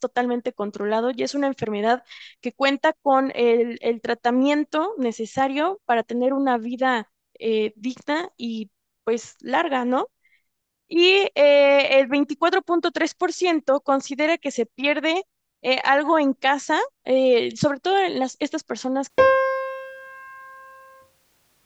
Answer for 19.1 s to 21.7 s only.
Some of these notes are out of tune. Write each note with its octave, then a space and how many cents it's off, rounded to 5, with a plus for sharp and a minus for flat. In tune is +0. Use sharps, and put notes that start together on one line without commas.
C5 +20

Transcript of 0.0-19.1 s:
totalmente controlado y es una enfermedad que cuenta con el, el tratamiento necesario para tener una vida digna y pues larga, ¿no? Y eh, el 24.3% considera que se pierde eh, algo en casa, eh, sobre todo en las, estas personas